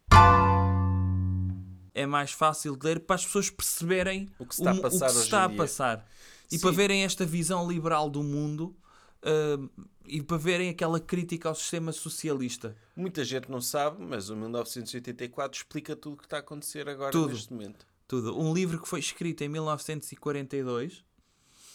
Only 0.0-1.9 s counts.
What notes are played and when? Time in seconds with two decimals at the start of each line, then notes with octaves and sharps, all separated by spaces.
0.11 F#2 F4 B4 A5 D6